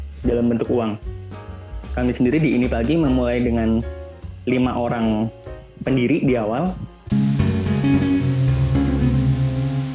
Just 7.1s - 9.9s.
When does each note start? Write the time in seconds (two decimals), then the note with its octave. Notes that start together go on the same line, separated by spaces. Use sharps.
7.11 C#3 G#3
7.39 F#2 A3
7.66 C#3 G#3
7.84 C#4
7.93 F#2
8.02 C#4
8.20 C3
8.47 C#2
8.74 C#2 C#4
8.88 C4
9.01 C3 B3
9.14 C4
9.28 C#3
9.55 C#3